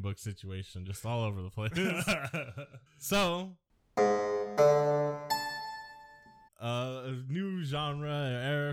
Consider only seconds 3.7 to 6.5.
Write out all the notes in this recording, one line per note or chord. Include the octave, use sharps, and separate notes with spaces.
G#2
D3
A5